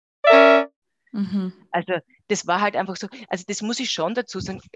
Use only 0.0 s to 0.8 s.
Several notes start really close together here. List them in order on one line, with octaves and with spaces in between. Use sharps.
D5 E5 A#4 C#4